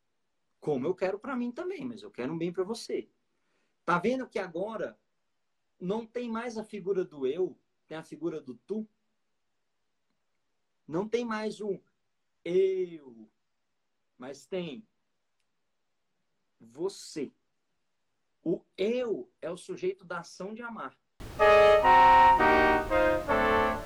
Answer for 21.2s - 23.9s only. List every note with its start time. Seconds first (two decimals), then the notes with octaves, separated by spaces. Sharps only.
21.40 G#4 A4 D5 D#5
21.83 C4 F#4 A#5
22.39 A#3 D4 D#4 F#4 G4
22.90 D#4 F4 C5
23.28 A3 C4 D4 A4 C#5